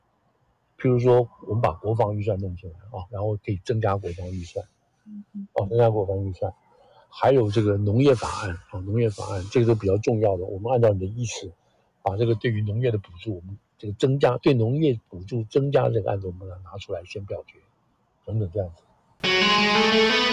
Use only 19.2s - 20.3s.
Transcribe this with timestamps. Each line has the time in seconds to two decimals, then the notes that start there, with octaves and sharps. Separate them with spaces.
19.25 F#3
19.41 G#3
19.58 G#3
19.75 A3
19.92 A3
20.10 B3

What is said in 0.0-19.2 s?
譬如说，我们把国防预算弄进来啊，然后可以增加国防预算，哦，增加国防预算，还有这个农业法案啊，农业法案这个都比较重要的，我们按照你的意思，把这个对于农业的补助，我们。这个增加对农业补助增加这个案子，我们把它拿出来先表决，等等这样子。